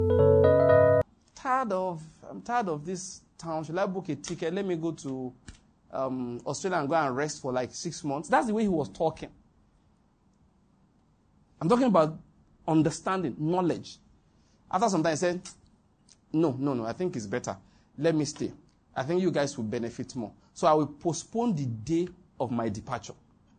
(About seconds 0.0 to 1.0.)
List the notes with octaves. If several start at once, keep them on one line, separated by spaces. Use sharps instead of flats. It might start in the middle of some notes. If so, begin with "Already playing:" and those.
Already playing: F#2 B3 A4
B4
C#3 A4 C#5
C#4 B4 D#5
E5
G#2 B4 D#5